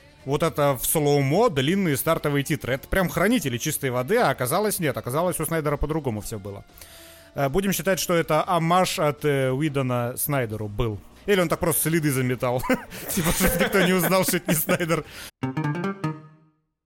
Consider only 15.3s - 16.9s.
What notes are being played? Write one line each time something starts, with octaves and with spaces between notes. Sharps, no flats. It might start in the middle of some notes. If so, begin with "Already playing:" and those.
C3
D#3
D3
F3
G3
D#3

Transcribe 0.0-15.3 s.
Вот это в слоумо длинные стартовые титры. Это прям хранители чистой воды, а оказалось нет. Оказалось у Снайдера по-другому все было. Э, будем считать, что это амаш от э, Уидона Снайдеру был. Или он так просто следы заметал. Типа, чтобы никто не узнал, что это не Снайдер.